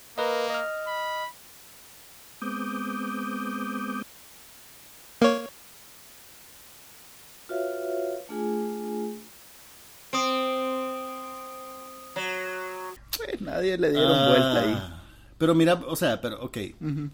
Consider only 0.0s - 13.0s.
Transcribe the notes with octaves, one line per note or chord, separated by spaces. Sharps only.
A#3 A#4 B4 D#5
D#5 F6
B5
G#3 B3 C4 D6 D#6 G6
A#3 C#5
F4 F#4 B4 C#5 E5 F5
A3 D4 F4 G#4 G#5
C4 D#6 D7
F#3